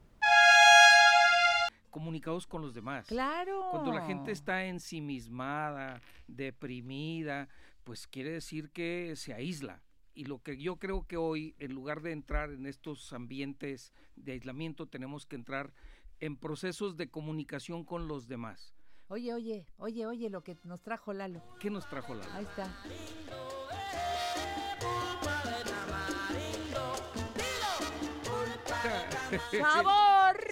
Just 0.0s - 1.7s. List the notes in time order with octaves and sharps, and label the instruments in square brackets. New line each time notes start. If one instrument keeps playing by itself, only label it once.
[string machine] F5 [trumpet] G#5